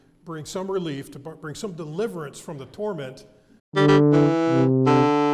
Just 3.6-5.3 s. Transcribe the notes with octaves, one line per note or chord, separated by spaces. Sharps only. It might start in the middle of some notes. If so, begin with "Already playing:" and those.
D3 G3
G3
E3
C3
D3